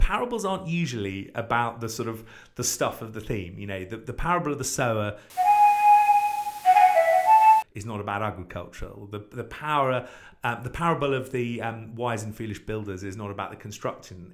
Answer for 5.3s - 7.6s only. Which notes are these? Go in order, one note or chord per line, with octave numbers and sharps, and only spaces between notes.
F#5
G#5
F#5
G#5
F#5
E5
F#5
A5
A5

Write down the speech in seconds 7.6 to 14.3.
is not about agriculture. The the power, uh, the parable of the um, wise and foolish builders is not about the construction